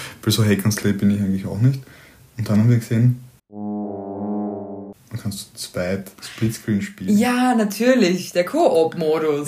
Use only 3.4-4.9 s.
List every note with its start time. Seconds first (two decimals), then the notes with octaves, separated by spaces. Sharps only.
3.52 G#2
3.83 G2
4.14 G#2
4.46 G2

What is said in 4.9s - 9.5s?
man kann zu zweit Splitscreen spielen. Ja, natürlich, der Koop-Modus.